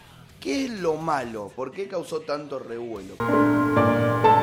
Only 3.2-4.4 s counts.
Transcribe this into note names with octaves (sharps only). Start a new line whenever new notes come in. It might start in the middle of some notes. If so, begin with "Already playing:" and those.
Already playing: A#2 A#4 C6
A3 D4
A#2 D5 D6
A3 A4 A5